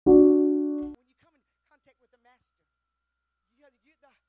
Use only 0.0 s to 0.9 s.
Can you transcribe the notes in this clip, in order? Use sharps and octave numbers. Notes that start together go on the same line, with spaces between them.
D4 F#4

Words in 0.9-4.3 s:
When you come in contact with the master, you, you, the,